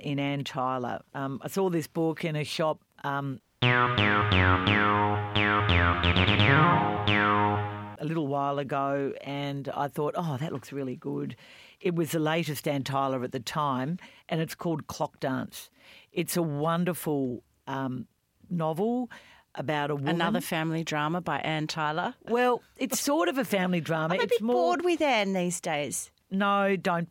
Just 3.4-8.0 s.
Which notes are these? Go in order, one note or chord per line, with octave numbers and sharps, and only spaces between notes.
B2
G#2
F#2
G#2
G#2
F2
F2
F#2
G#2
G#2
C#3
D#3
F3
G#2
G#2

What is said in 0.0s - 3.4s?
in Anne Tyler. Um, I saw this book in a shop um,